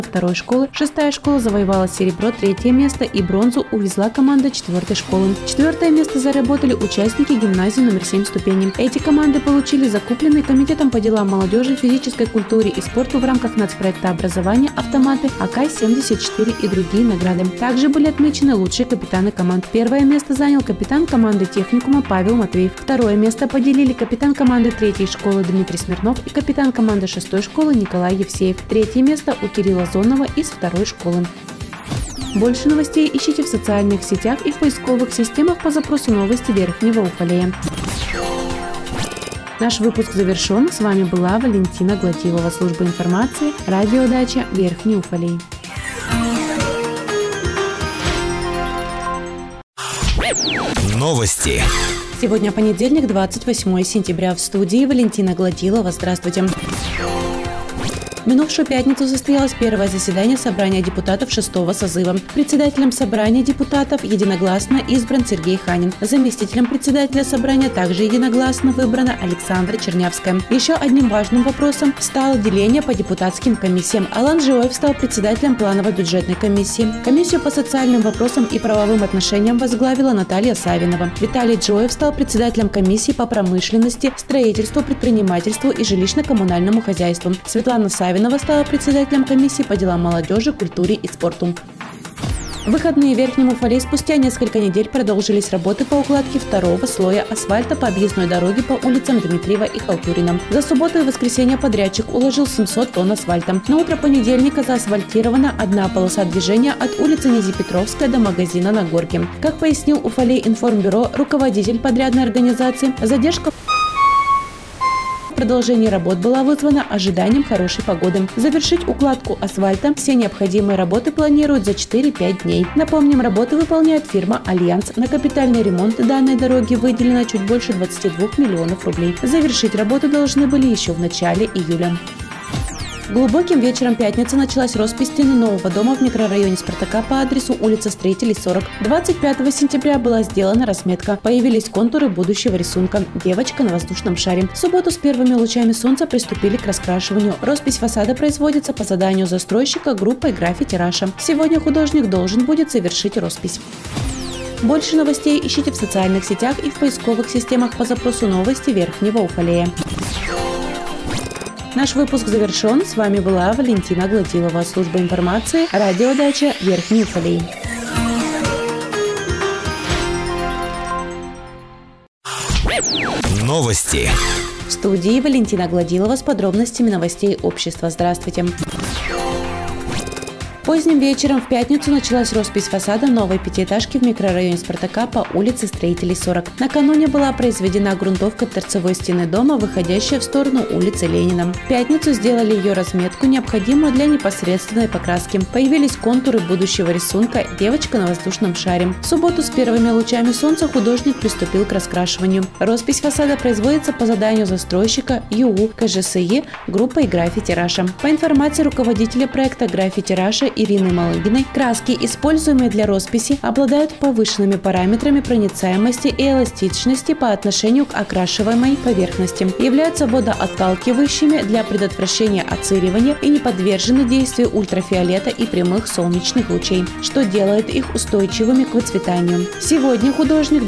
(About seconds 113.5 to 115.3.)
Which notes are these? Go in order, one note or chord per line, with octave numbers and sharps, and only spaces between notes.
D#6
C#6
C6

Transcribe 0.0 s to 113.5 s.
второй школы, шестая школа завоевала серебро, третье место и бронзу увезла команда четвертой школы. Четвертое место заработали участники гимназии номер 7 ступеней. Эти команды получили закупленные Комитетом по делам молодежи, физической культуре и спорту в рамках нацпроекта образования автоматы АК-74 и другие награды. Также были отмечены лучшие капитаны команд. Первое место занял капитан команды техникума Павел Матвеев. Второе место поделили капитан команды третьей школы Дмитрий Смирнов и капитан команды шестой школы Николай Евсеев. Третье место у Кирилла Зонова из второй школы. Больше новостей ищите в социальных сетях и в поисковых системах по запросу новости Верхнего Уфалея. Наш выпуск завершен. С вами была Валентина Гладилова, служба информации, радиодача Верхний Уфалей. Новости. Сегодня понедельник, 28 сентября. В студии Валентина Гладилова. Здравствуйте. В минувшую пятницу состоялось первое заседание собрания депутатов шестого созыва. Председателем собрания депутатов единогласно избран Сергей Ханин. Заместителем председателя собрания также единогласно выбрана Александра Чернявская. Еще одним важным вопросом стало деление по депутатским комиссиям. Алан Жиоев стал председателем плановой бюджетной комиссии. Комиссию по социальным вопросам и правовым отношениям возглавила Наталья Савинова. Виталий Джоев стал председателем комиссии по промышленности, строительству, предпринимательству и жилищно-коммунальному хозяйству. Светлана Савинова Савинова стала председателем комиссии по делам молодежи, культуре и спорту. В выходные в Верхнем Уфалее спустя несколько недель продолжились работы по укладке второго слоя асфальта по объездной дороге по улицам Дмитриева и Халтурина. За субботу и воскресенье подрядчик уложил 700 тонн асфальта. На утро понедельника заасфальтирована одна полоса движения от улицы Низипетровская до магазина на Горке. Как пояснил Уфалей информбюро, руководитель подрядной организации, задержка